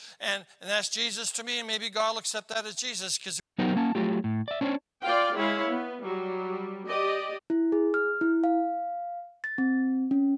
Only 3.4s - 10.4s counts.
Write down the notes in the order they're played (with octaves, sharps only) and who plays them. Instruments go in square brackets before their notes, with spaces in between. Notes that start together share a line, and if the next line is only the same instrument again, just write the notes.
[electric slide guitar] F#3 B3 D#4 G4 A#4 C5
A#3 C#4 A5
F#3 A3 F4 G4
A2
D5 E5
C#4 D4 C5 C#5
[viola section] F4 D5 F5 G5
G#3 E4 C#5 F5
B3
F#3 G3
G4 D5 D#5
[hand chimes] E4
G#4
F6
E4
F5
A6
C4
C#4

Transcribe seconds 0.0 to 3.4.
And, and that's Jesus to me, and maybe God will accept that as Jesus because